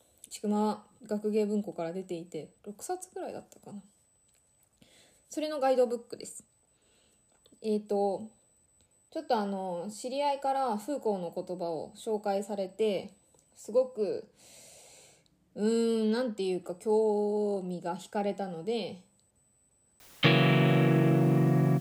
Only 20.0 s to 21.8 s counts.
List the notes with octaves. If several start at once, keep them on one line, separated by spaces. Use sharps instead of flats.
C#3 E3 F#3 A#3 E4 A#4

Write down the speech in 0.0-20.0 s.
千曲学芸文庫から出ていて、6冊くらいだったかな。それのガイドブックです。えっ、と、ちょっとあの、知り合いからフーコーの言葉を紹介されて、すごく、うーん、なんていうか興味が惹かれたので、